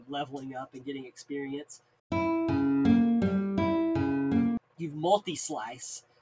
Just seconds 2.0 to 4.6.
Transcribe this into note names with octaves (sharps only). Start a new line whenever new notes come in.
E4
C#3
A#3
G3
E4
C#3
A#3